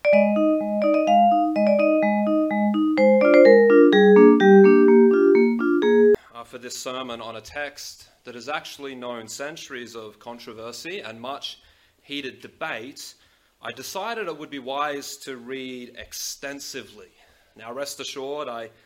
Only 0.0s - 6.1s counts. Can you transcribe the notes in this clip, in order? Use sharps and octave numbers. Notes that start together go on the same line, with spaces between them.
D5
G#3 D#5
D#4
G#3
D#4 D5
D#5
G#3 F5
D#4
G#3 D#5
D5
D#4 D#5
G#3
D#4
G#3
D#4
G#3 C5
D4 F4 D5
C5
G#3 A#4
D4 F4
G3 G#4
A#3 D4
G3 G4
A#3 D4
A#3
D4 F4
A#3
D4 F4
A#3 G#4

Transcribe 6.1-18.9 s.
uh, for this sermon on a text that has actually known centuries of controversy and much heated debate, I decided it would be wise to read extensively. Now, rest assured, I